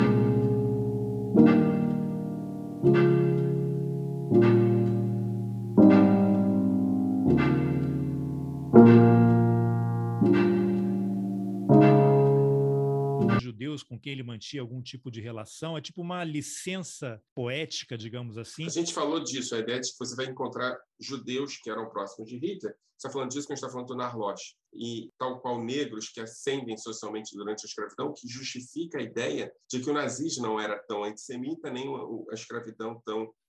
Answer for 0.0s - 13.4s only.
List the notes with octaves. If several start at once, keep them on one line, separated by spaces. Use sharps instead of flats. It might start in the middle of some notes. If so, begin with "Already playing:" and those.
Already playing: C2 A#2 G#3 C#4
G2 D#3 A#3
C#3 F3 G#3
A#2 G3 C#4 F4
G#2 G3 C4 D#4
D#2 C#3 F3 A#3
A#2 F3 A#3
G2 G3 C#4 F4
C#3 G#3 D#4
A#2 G3